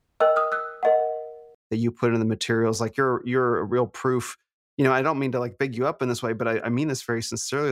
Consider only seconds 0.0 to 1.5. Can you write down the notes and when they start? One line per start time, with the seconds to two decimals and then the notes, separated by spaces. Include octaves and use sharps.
0.20 A#4 D#5 G5 E6 F#6
0.36 D#6 F6
0.52 E6 F#6
0.83 A#4 D#5 F#5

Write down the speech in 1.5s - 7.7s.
that you put in the materials. Like you're you're a real proof. You know, I don't mean to like big you up in this way, but I, I mean this very sincerely.